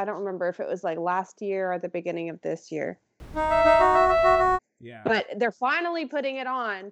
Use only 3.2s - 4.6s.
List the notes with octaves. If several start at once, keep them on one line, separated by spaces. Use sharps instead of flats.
D#4
E5
D#4
F#4
E5
E5
F#4
F#4